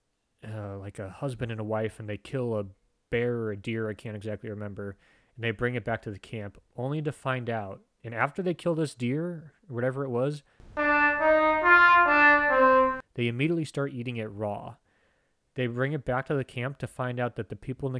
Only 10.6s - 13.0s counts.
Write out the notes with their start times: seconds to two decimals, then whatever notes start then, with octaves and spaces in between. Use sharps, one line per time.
10.78 D4
11.21 D#4
11.64 F4
12.07 D4
12.50 C4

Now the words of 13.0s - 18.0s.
they immediately start eating it raw. They bring it back to the camp to find out that the people in the